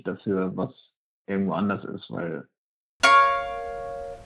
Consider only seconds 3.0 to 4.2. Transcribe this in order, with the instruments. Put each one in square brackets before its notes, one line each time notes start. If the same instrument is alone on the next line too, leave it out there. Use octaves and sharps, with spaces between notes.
[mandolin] A#4 C#5 F5 C#6